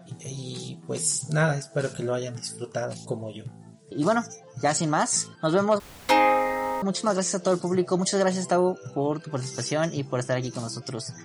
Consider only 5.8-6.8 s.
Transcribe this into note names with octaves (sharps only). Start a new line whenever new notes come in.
C4 D#4 G#4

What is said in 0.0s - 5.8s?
Y pues nada, espero que lo hayan disfrutado como yo. Y bueno, ya sin más, nos vemos.